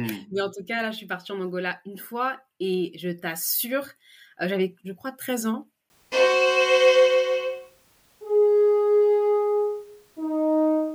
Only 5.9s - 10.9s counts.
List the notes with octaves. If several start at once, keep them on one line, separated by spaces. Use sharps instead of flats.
F#4 C5
G#4
D#4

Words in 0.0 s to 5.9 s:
Mhm. Mais en tout cas, là, je suis partie en Angola une fois et je t'assure, euh, j'avais, je crois, 13 ans,